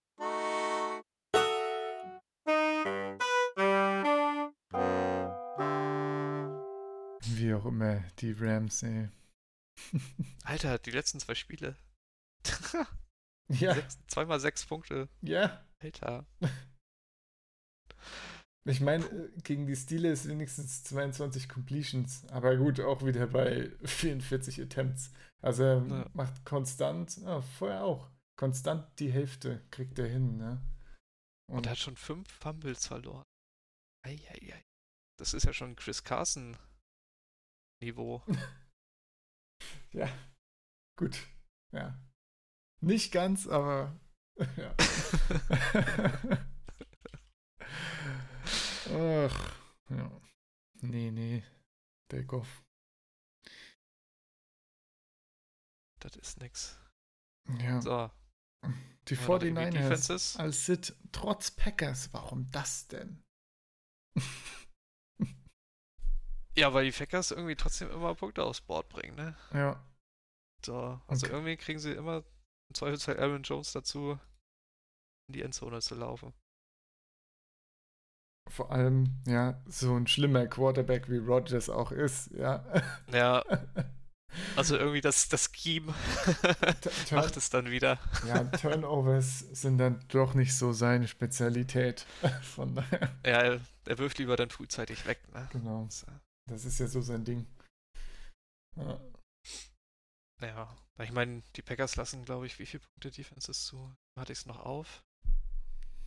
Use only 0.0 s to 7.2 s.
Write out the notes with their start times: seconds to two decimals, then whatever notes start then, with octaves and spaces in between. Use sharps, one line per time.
0.20 A3 D#4 F#4
1.34 F#4 A4 E5 A#5 D#6
2.47 D#4
2.85 G2
3.21 B4
3.58 G3
4.03 D4
4.74 F#2 B3 F5 G5
5.58 D3 G4 E5 C6